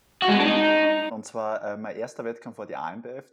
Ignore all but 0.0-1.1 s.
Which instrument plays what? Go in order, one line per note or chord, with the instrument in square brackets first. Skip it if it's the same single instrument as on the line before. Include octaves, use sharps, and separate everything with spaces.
[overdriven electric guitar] F#4
G#3
B3
D4
D#4